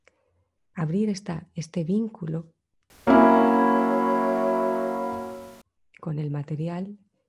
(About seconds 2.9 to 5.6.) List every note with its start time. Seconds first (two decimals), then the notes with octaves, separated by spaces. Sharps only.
3.07 F#3 A#3 C#4 E4